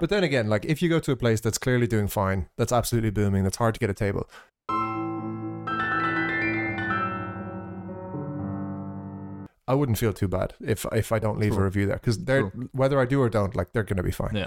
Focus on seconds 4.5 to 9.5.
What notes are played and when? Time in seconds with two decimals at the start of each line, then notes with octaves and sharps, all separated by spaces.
4.69 A2 C6 E6
4.93 E3
5.18 A2
5.42 E3
5.67 A2 E6 G6
5.80 F#6 A6
5.91 E3 E6 G6
6.00 B6
6.04 F#6 A6
6.16 E3 G6 B6
6.29 A6 C7
6.41 A2 B6 D7
6.54 A6 C7
6.66 G2
6.78 F#6 A6
6.90 F#3 E6 G6
7.16 G2
7.39 F#3
7.65 F#3
7.89 F#3
8.14 D3
8.39 G2